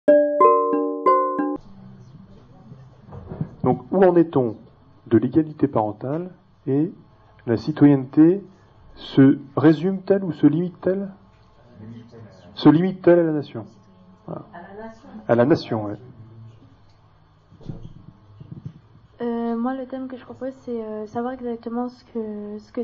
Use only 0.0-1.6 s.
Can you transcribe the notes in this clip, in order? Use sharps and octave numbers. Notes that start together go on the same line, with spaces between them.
D4 D5
F#4 A#4
D4
F#4 C5
D4